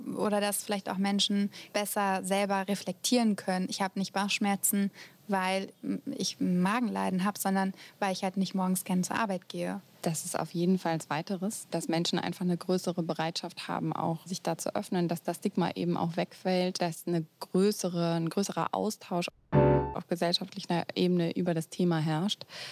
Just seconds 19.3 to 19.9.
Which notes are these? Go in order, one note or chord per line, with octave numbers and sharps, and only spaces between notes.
C#2 C#3 F#3 B3 D4 A5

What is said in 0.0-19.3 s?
oder dass vielleicht auch Menschen besser selber reflektieren können? Ich habe nicht Bauchschmerzen, weil ich Magenleiden habe, sondern weil ich halt nicht morgens gerne zur Arbeit gehe. Das ist auf jeden Fall weiteres, dass Menschen einfach eine größere Bereitschaft haben, auch sich da zu öffnen, dass das Stigma eben auch wegfällt, dass eine größere, ein größerer Austausch